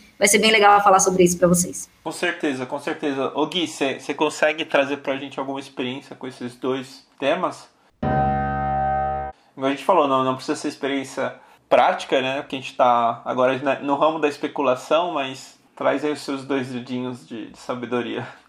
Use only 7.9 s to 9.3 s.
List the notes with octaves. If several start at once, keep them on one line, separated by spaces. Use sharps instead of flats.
C#2